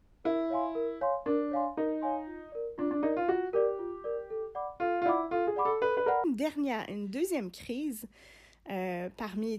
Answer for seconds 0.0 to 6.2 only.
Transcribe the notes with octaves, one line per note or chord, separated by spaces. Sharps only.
E4 A#4
C#5 F5 G#5 C6
A#4
C#5 F5 G#5 C6
D4 A#4
C#5 F5 G#5 C6
D#4 A#4
C#5 F5 G#5 C6
F4
A#4 D5
D4 F4
D4
D#4 A#4 D5
F4
F4 F#4
G4 A#4 D5
F4
A#4 D5
A4
D5 F#5 B5 D6
F4 A4
F4
E4 D5 F#5 B5 D6
F4 A4
G#4
D5 F#5 B5 D6
A4
A4 B4
B4
A#4 D5 F#5 B5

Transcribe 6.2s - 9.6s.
une dernière, une deuxième crise euh, parmi